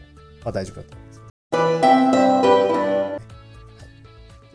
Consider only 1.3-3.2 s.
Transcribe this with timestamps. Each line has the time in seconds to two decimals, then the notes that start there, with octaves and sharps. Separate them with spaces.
1.52 E3 B4 D5
1.83 C4 E5 G5
2.13 G2 C5 E5
2.43 G2 G4 B4
2.69 E4
2.74 G2 D4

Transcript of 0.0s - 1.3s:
あ、大丈夫だと思うんですよね。